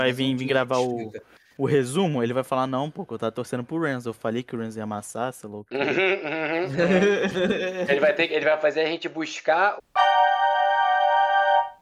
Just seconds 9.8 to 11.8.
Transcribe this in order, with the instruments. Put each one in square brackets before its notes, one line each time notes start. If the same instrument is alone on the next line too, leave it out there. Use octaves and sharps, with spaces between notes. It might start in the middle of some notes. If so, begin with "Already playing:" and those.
[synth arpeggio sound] D5 F#5 G5 A#5 G6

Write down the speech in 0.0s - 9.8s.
vai vir, vir gravar o, o resumo, ele vai falar, não, pô, eu tava torcendo pro Rams. Eu falei que o Rams ia amassar, você é louco. Uhum, uhum. ele, vai ter, ele vai fazer a gente buscar